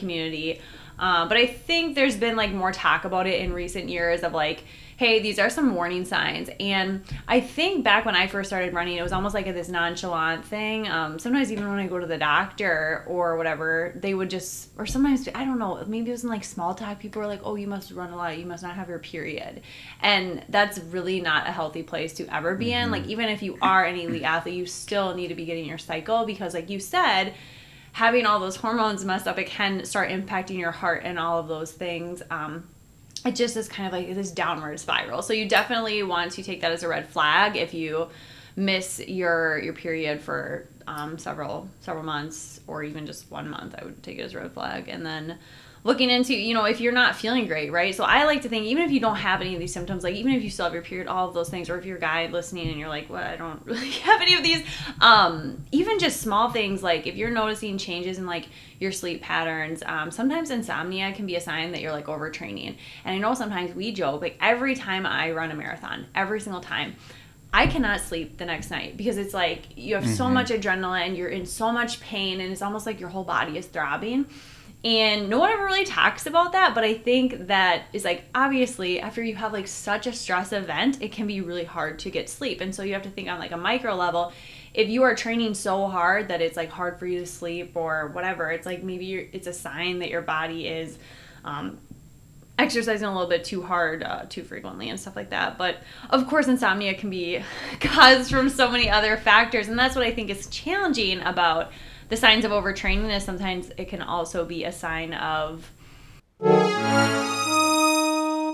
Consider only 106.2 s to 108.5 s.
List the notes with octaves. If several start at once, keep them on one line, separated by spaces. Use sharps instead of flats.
D#3 F#3 G#4 A4
A2 C#4 G#5 F6
D#6
D#4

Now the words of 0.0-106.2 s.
community. Uh, but I think there's been like more talk about it in recent years of like, hey, these are some warning signs. And I think back when I first started running, it was almost like a, this nonchalant thing. Um, sometimes even when I go to the doctor or whatever, they would just, or sometimes, I don't know, maybe it was in like small talk, people were like, oh, you must run a lot, you must not have your period. And that's really not a healthy place to ever be mm-hmm. in. Like, even if you are an elite athlete, you still need to be getting your cycle because, like you said, having all those hormones messed up, it can start impacting your heart and all of those things. Um, it just is kind of like this downward spiral. So you definitely want to take that as a red flag if you miss your your period for um, several several months or even just one month. I would take it as a red flag, and then looking into, you know, if you're not feeling great, right? So I like to think, even if you don't have any of these symptoms, like even if you still have your period, all of those things, or if you're a guy listening and you're like, well, I don't really have any of these, um, even just small things, like if you're noticing changes in like your sleep patterns, um, sometimes insomnia can be a sign that you're like overtraining. And I know sometimes we joke, like every time I run a marathon, every single time, I cannot sleep the next night because it's like you have mm-hmm. so much adrenaline, you're in so much pain, and it's almost like your whole body is throbbing. And no one ever really talks about that, but I think that is like obviously after you have like such a stress event, it can be really hard to get sleep. And so you have to think on like a micro level. If you are training so hard that it's like hard for you to sleep or whatever, it's like maybe it's a sign that your body is um, exercising a little bit too hard uh, too frequently and stuff like that but of course insomnia can be caused from so many other factors and that's what i think is challenging about the signs of overtraining is sometimes it can also be a sign of